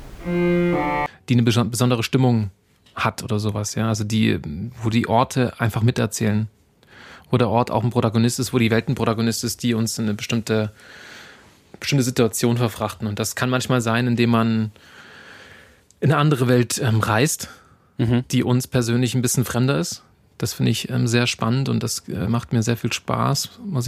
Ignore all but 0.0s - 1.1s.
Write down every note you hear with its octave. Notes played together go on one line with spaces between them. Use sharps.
F3
D3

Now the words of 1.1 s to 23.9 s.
die eine besondere Stimmung hat oder sowas, ja. Also die, wo die Orte einfach miterzählen. Wo der Ort auch ein Protagonist ist, wo die Welt ein Protagonist ist, die uns in eine bestimmte, bestimmte Situation verfrachten. Und das kann manchmal sein, indem man in eine andere Welt ähm, reist, mhm. die uns persönlich ein bisschen fremder ist. Das finde ich ähm, sehr spannend und das äh, macht mir sehr viel Spaß, muss